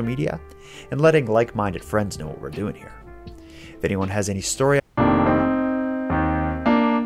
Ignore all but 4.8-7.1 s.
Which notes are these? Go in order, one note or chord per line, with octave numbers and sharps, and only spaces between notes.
F1 F2 D#3 A#3 D4
C4 D#4
D#2 D#3
A#3 D4